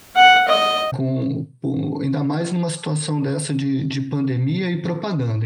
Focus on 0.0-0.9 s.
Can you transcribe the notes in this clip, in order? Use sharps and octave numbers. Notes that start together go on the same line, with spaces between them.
F#5
D#5